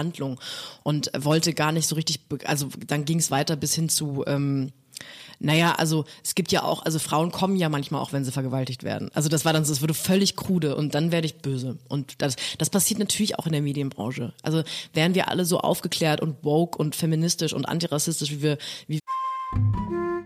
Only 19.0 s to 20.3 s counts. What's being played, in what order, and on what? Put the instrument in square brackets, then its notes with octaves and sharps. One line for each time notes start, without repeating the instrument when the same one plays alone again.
[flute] C6
[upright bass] G#2 B3
[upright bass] F3 G#3 [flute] B5
[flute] F4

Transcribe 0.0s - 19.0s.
Handlung. Und wollte gar nicht so richtig, also dann ging es weiter bis hin zu, ähm, naja, also es gibt ja auch, also Frauen kommen ja manchmal auch, wenn sie vergewaltigt werden. Also das war dann so, es wurde völlig krude und dann werde ich böse. Und das, das passiert natürlich auch in der Medienbranche. Also wären wir alle so aufgeklärt und woke und feministisch und antirassistisch, wie wir, wie